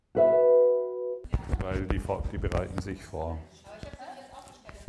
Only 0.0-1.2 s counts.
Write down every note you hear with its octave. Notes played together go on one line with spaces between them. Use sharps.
F#4 B4 E5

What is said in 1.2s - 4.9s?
weil die, die bereiten sich vor.